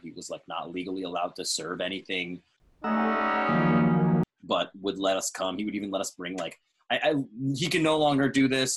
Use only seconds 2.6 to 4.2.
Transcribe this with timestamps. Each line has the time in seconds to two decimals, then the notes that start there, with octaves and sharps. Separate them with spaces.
2.84 G3 A3 C#4 D#4 F#5 A#5 E6
3.49 D#3 F3 F#3 A#3